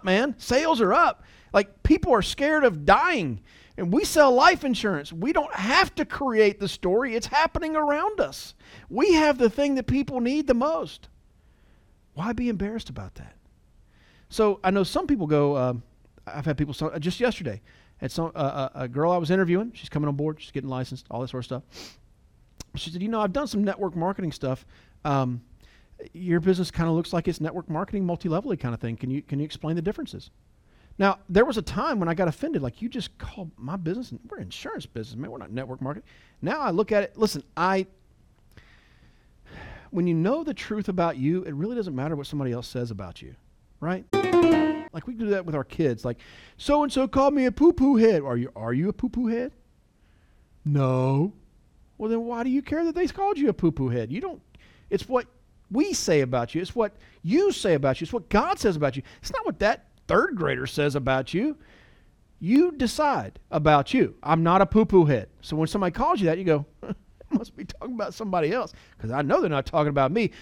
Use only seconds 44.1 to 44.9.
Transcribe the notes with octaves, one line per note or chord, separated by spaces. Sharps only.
G4
F#4
F4
E4
F2 D#4